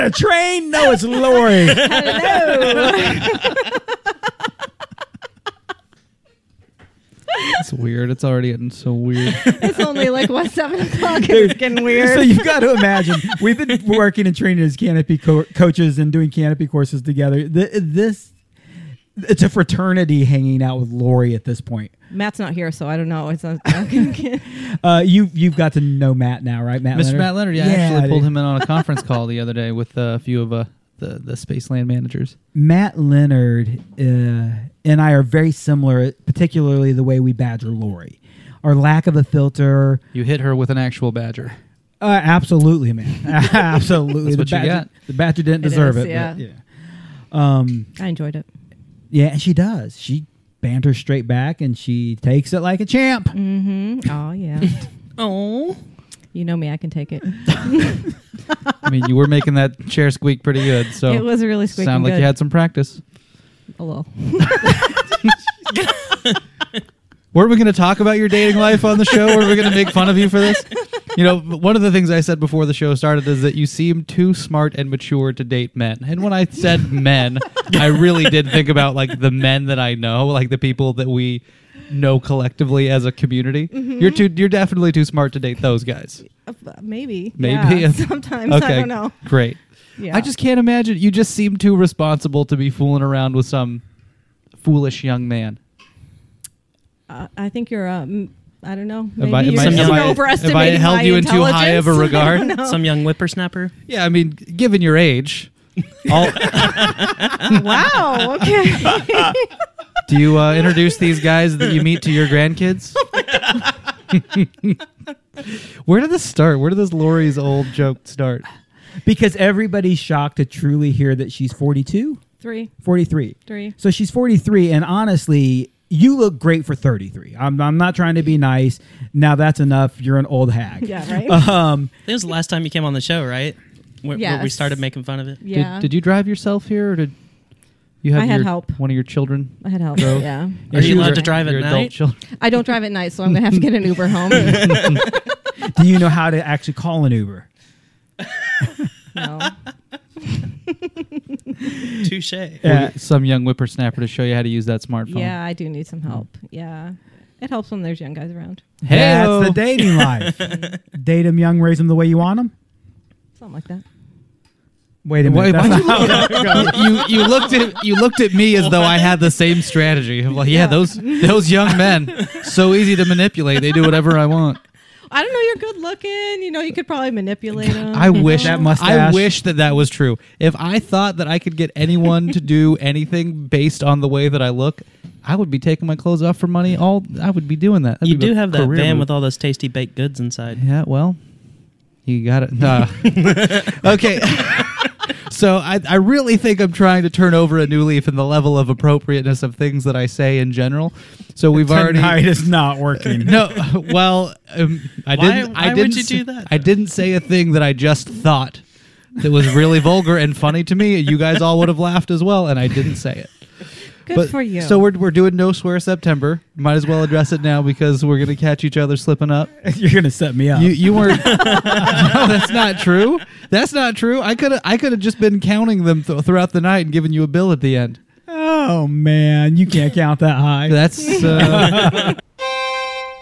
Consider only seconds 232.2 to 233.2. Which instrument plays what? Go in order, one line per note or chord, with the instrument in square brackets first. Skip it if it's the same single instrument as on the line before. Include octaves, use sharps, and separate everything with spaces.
[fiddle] C5 G5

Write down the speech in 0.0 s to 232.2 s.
a train? No, it's Lori. Hello. It's weird. It's already getting so weird. it's only like what seven o'clock. and Dude, It's getting weird. So you've got to imagine we've been working and training as canopy co- coaches and doing canopy courses together. Th- this it's a fraternity hanging out with Lori at this point. Matt's not here, so I don't know. It's not, okay. Uh, you you've got to know Matt now, right, Matt? Mr. Leonard? Matt Leonard, yeah, I actually dude. pulled him in on a conference call the other day with uh, a few of uh, the the Spaceland managers. Matt Leonard uh, and I are very similar, particularly the way we badger Lori. Our lack of a filter. You hit her with an actual badger. Uh, absolutely, man. absolutely. That's the what you badger, got. The badger didn't It deserve is, it. yeah. but yeah. Um, I enjoyed it. yeah, and she does. She banters straight back and she takes it like a champ. Mm-hmm. Oh yeah. oh. you know me. I can take it. I mean, you were making that chair squeak pretty good, so it was a really squeaking sound like good. you had some practice. a little. Were we going to talk about your dating life on the show? Were we going to make fun of you for this? You know, one of the things I said before the show started is that you seem too smart and mature to date men. And when I said men, I really did think about like the men that I know, like the people that we know collectively as a community. Mm-hmm. You're too you're definitely too smart to date those guys. Uh, Maybe. Maybe. Yeah, sometimes Okay. I don't know. Great. Yeah. I just can't imagine you just seem too responsible to be fooling around with some foolish young man. Uh, I think you're. Um, I don't know. Have Maybe I- you're am I- just I- overestimating have I held my you in too high of a intelligence. Regard? Some young whippersnapper. Yeah, I mean, given your age, all, wow. Okay. do you uh, introduce these guys that you meet to your grandkids? Where did this start? Where did this Lori's old joke start? Because everybody's shocked to truly hear that she's 42, Three. 43. Three. So she's 43, and honestly, you look great for 33. I'm, I'm not trying to be nice. Now that's enough. You're an old hag. Yeah. Right. Um, That was the last time you came on the show, right? Where, where we started making fun of it. yeah. Did, did you drive yourself here, or did You have I had your, help. one of your children. I had help. Drove. Yeah. Are you allowed to drive at night? I don't drive at night, so I'm gonna have to get an Uber home. Do you know how to actually call an Uber? no. Touche. Yeah. Some young whippersnapper to show you how to use that smartphone. Yeah, I do need some help. Yeah. It helps when there's young guys around. Hey-o. That's the dating life. Date them young, raise them the way you want them. Something like that. Wait a Why- minute. why'd that's you, not- you you looked at you looked at me as though I had the same strategy. I'm like, yeah, Yeah. those those young men, so easy to manipulate. They do whatever I want. I don't know. You're good looking. You know, you could probably manipulate them. I wish That mustache. I wish that that was true. If I thought that I could get anyone to do anything based on the way that I look, I would be taking my clothes off for money. All I would be doing that. That'd You do have that van move. with all those tasty baked goods inside. Yeah, well, you got it. Nah. okay. So I, I really think I'm trying to turn over a new leaf in the level of appropriateness of things that I say in general. So we've already Tonight is not working. no. Well, um, I Why- didn't. I why would didn't you do that, I didn't say a thing that I just thought that was really vulgar and funny to me. You guys all would have laughed as well, and I didn't say it. Good But- for you. So we're we're doing no swear September. Might as well address it now because we're gonna catch each other slipping up. You're gonna set me up. You you weren't. no, that's not true. That's not true. I could have I could have just been counting them th- throughout the night and giving you a bill at the end. oh man, you can't count that high. That's uh,